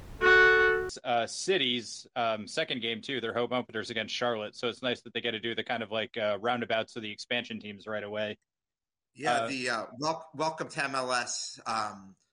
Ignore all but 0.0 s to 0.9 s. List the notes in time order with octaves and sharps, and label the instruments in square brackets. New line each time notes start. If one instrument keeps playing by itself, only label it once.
[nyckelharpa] F#4 [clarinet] A4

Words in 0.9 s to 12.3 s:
uh, City's um, second game, too, their home openers against Charlotte. So it's nice that they get to do the kind of like uh, roundabouts of the expansion teams right away. Yeah, the uh, wel- welcome to MLS. Um,